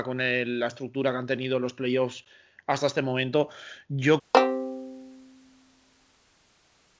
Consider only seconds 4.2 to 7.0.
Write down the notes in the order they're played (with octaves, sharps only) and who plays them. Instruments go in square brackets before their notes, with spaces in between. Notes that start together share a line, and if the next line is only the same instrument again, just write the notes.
[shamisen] C4 G4